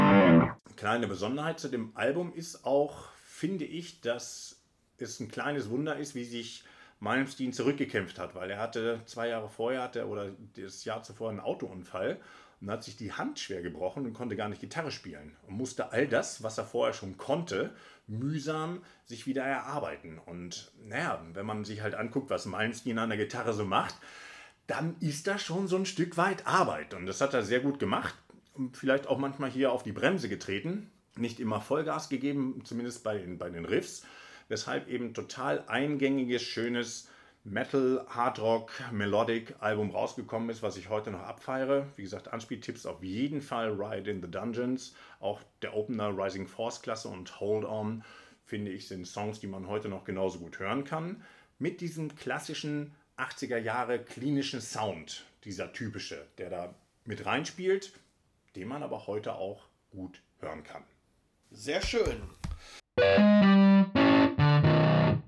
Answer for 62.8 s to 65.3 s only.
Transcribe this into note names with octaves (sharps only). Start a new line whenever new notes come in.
B4 D5
G#3
G3
C#4 E4
D3
B1 D#3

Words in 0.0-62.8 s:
Kleine Besonderheit zu dem Album ist auch, finde ich, dass es ein kleines Wunder ist, wie sich Malmsteen zurückgekämpft hat, weil er hatte zwei Jahre vorher hatte, oder das Jahr zuvor einen Autounfall und hat sich die Hand schwer gebrochen und konnte gar nicht Gitarre spielen und musste all das, was er vorher schon konnte, mühsam sich wieder erarbeiten. Und naja, wenn man sich halt anguckt, was Malmsteen an der Gitarre so macht, dann ist das schon so ein Stück weit Arbeit. Und das hat er sehr gut gemacht vielleicht auch manchmal hier auf die Bremse getreten, nicht immer Vollgas gegeben, zumindest bei den, bei den Riffs, weshalb eben total eingängiges, schönes Metal, Hardrock, Melodic Album rausgekommen ist, was ich heute noch abfeiere. Wie gesagt, Anspieltipps auf jeden Fall Ride in the Dungeons, auch der Opener Rising Force Klasse und Hold On, finde ich, sind Songs, die man heute noch genauso gut hören kann. Mit diesem klassischen 80er Jahre klinischen Sound, dieser typische, der da mit reinspielt den man aber heute auch gut hören kann. Sehr schön.